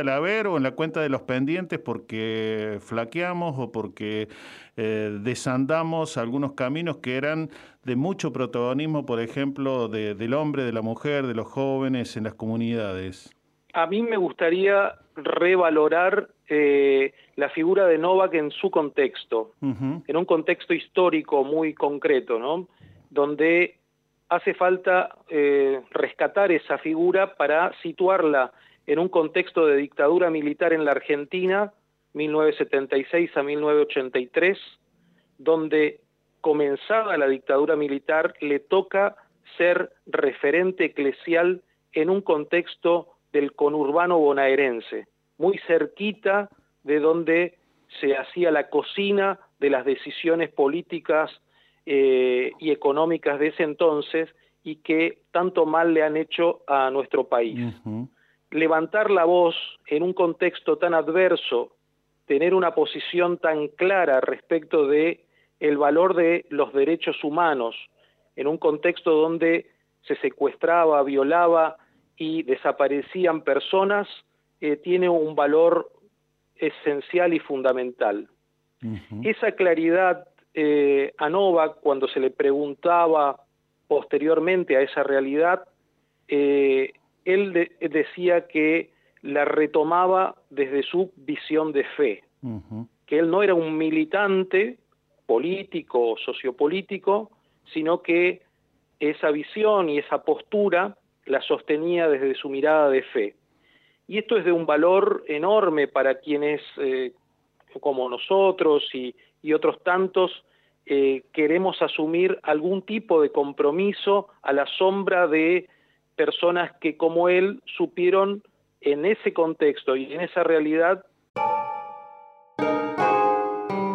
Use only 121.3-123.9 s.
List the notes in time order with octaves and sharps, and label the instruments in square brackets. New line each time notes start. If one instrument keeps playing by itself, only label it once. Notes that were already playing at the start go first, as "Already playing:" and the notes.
[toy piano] B4 G#5 A5 [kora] D5
[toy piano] D4 B4 [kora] D#4 A#4
[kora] F#4 G#4 C5
G3